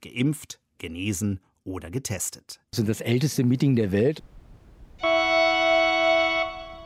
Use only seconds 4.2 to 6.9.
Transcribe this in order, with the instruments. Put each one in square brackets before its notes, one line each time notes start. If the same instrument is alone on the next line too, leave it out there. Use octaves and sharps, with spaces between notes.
[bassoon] E4 [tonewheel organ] E5 C#6 [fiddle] F#5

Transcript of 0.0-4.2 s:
geimpft, genesen oder getestet. Wir sind das älteste Meeting der Welt.